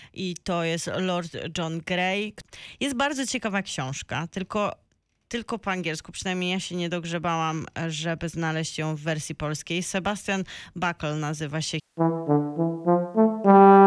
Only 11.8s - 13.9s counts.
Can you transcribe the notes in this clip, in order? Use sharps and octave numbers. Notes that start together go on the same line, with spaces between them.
E3
D3
E3
F3
A3
G3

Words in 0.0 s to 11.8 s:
i to jest Lord John Grey. Jest bardzo ciekawa książka, tylko tylko po angielsku, przynajmniej ja się nie dogrzebałam, żeby znaleźć ją w wersji polskiej. Sebastian Buckle nazywa się